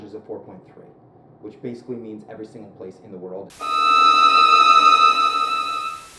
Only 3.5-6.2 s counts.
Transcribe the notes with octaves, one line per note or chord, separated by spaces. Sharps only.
D#6 E6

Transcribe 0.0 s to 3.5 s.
is a 4.3, which basically means every single place in the world